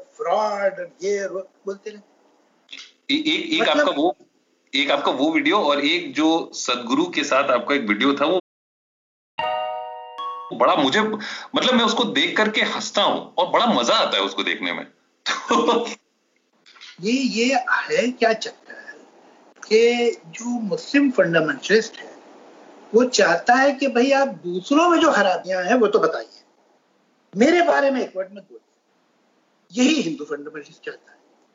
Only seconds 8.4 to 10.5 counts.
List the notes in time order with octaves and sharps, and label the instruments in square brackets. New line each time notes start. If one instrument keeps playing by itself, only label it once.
[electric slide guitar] B4 A#5 [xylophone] D#5 F#5 D#6
[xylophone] C#6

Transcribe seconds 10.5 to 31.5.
बड़ा मुझे मतलब मैं उसको देख करके हंसता हूँ और बड़ा मज़ा आता है उसको देखने में। ये ये है क्या चक्कर है कि जो मुस्लिम फंडामेंटलिस्ट है, वो चाहता है कि भाई आप दूसरों में जो खराबियाँ हैं, वो तो बताइए। मेरे बारे में एक वर्ड मत बोलिए। यही हिंदू फंडामेंटलिस्ट चाहता है